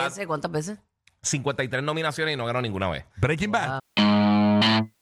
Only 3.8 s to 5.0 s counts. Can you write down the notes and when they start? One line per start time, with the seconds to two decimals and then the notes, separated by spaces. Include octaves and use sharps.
3.98 G#2
4.61 A2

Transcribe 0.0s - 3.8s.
veces? ¿Cuántas veces? 53 nominaciones y no ganó ninguna vez. Breaking Bad.